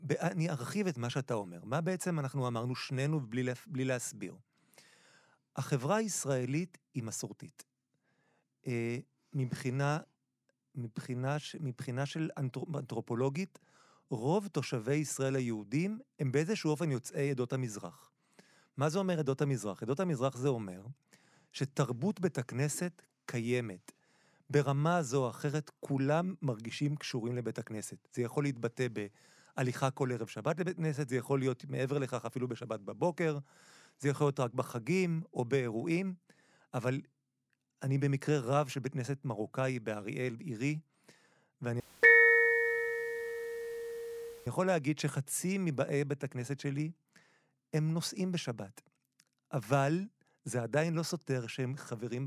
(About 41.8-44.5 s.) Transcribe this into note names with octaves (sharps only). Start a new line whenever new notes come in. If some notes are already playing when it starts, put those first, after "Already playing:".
A#4 A6 A#6 C#7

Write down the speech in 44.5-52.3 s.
יכול להגיד שחצי מבאי בית הכנסת שלי הם נוסעים בשבת. אבל זה עדיין לא סותר שהם חברים